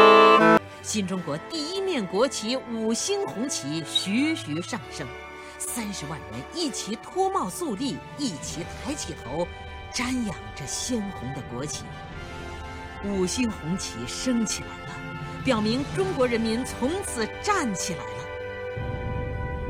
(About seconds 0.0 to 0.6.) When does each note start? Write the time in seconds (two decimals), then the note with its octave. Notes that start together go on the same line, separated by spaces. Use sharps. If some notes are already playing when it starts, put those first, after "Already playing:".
Already playing: G#3 C4 E4 A4 D5
0.38 E3 A3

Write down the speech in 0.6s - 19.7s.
新中国第一面国旗五星红旗徐徐上升，三十万人一起脱帽肃立，一起抬起头，瞻仰着鲜红的国旗。五星红旗升起来了，表明中国人民从此站起来了。